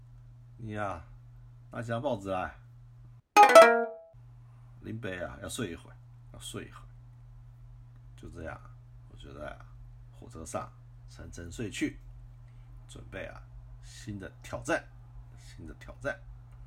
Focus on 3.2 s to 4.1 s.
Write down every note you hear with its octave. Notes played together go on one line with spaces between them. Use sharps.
G#4
C4
B3
E5
A#3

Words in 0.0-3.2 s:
你呀，拿几张报纸来。